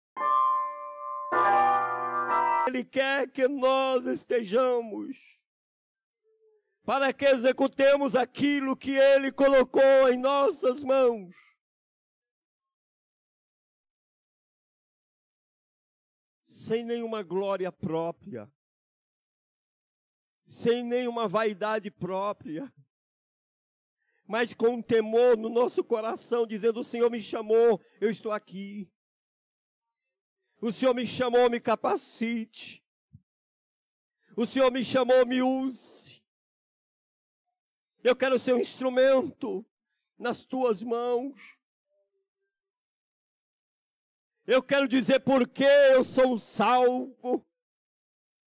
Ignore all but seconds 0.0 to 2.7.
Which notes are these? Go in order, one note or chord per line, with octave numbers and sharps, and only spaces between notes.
D5 C6
B2 B3 F4 G4
G4 D5 D#5
E5 A#5 B5